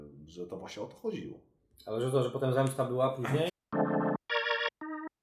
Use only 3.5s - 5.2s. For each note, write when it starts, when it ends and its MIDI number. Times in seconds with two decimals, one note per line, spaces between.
3.73 4.15 50
3.73 4.15 53
3.73 4.15 56
3.73 4.15 57
3.73 4.15 60
3.73 4.15 62
4.30 4.68 70
4.30 4.68 74
4.30 4.68 82
4.30 4.68 85
4.30 4.68 92
4.81 5.07 63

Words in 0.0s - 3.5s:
że to właśnie o to chodziło. Ale że to, że potem zemsta była później?